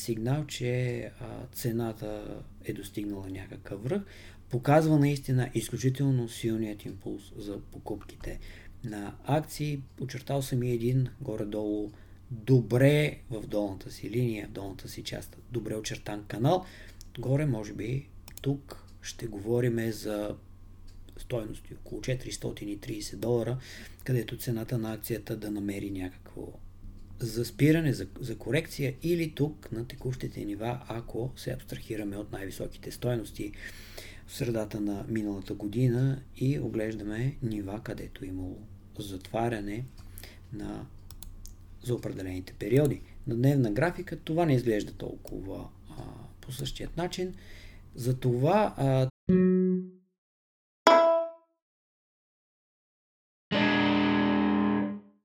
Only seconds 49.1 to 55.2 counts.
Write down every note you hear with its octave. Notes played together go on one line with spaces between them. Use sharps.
F#3
E4
G#3 D4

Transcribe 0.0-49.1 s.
сигнал, че а, цената е достигнала някакъв връх. Показва наистина изключително силният импулс за покупките на акции. Очертал съм и един горе-долу добре в долната си линия, в долната си част, добре очертан канал. Горе, може би, тук ще говорим за стоености около 430 долара, където цената на акцията да намери някакво за спиране, за, за корекция или тук на текущите нива, ако се абстрахираме от най-високите стоености в средата на миналата година и оглеждаме нива, където е имало затваряне на за определените периоди. На дневна графика това не изглежда толкова а, по същият начин. Затова а,